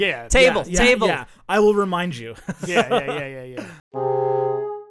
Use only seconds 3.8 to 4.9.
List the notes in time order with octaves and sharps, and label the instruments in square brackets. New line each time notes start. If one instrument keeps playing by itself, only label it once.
[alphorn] C3 [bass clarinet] G#4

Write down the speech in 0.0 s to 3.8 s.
Yeah, Table. Yeah, table. Yeah, I will remind you. yeah, yeah, yeah, yeah, yeah.